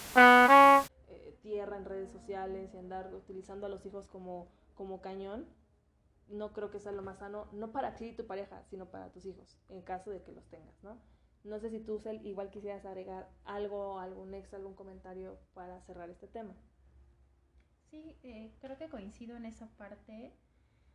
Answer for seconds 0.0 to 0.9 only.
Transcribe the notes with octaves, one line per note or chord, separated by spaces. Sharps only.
B3
C#4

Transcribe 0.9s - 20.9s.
eh, tierra en redes sociales y andar utilizando a los hijos como, como cañón, no creo que sea lo más sano, no para ti y tu pareja, sino para tus hijos, en caso de que los tengas, ¿no? No sé si tú, Cel, igual quisieras agregar algo, algún ex, algún comentario para cerrar este tema. Sí, eh, creo que coincido en esa parte.